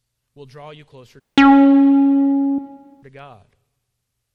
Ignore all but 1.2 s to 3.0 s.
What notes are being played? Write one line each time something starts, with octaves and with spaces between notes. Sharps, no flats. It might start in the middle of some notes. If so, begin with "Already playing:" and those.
C#4